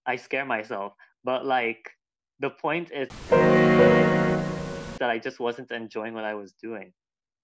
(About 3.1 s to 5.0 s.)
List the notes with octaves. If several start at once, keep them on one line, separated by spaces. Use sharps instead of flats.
D#3 F#3 A#3 A#4 C5
B4 C#5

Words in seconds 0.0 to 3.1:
I scare myself, but like the point is